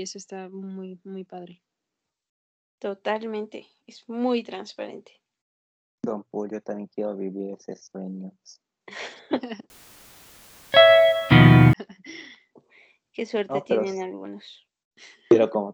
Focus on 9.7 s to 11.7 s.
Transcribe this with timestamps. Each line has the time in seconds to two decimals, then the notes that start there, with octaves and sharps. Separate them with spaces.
10.74 C#5 E5
11.31 D#2 B2 D#3 F3 B3